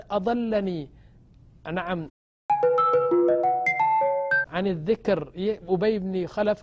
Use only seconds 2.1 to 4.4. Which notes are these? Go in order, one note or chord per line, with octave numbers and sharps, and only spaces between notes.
G#5
B4
E6
B4
F4
D#5
F#5
C7
A5
C#5
G6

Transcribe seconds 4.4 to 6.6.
عن الذكر. إيه؟ أبي بن خلف